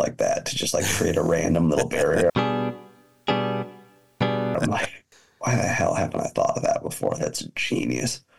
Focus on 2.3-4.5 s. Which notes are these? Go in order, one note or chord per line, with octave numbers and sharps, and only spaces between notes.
B2 G3 B3 D4 G#4
B2 G3 B3 D4 G#4
B2 G3 B3 D4 G#4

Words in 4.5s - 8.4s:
I'm like, why the hell haven't I thought of that before? That's genius.